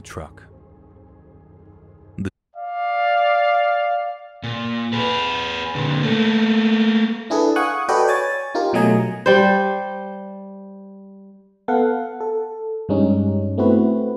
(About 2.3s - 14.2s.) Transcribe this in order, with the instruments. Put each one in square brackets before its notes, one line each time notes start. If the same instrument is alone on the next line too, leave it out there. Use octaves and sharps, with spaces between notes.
[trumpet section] D5 F5
[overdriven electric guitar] A#2
G#4 B4
A#2 D3
A3 A#3
[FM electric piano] D4 E4 G#4 A4 B4
F5 F#5 G#5 C#6 D#6 F#6
F#4 A4 B4 D5 D#5 G5
C#5 G#5 A6
D#4 F4 G4 A#4
B2 F#3 A3 D#5 G#5 A#5
[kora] G3 C5
[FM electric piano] B3 A4 F5 F#5
A4
G2 G3 G#3 C#4 D#4
A3 B3 C4 E4 F#4 B4